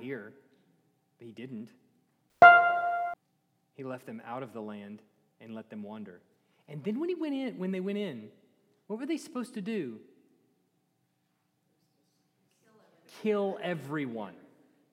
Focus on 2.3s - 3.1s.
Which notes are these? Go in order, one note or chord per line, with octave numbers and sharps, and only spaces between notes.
F5